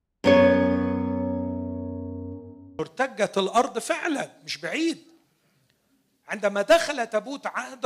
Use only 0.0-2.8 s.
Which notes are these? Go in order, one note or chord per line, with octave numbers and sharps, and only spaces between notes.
F#2 B3 C#5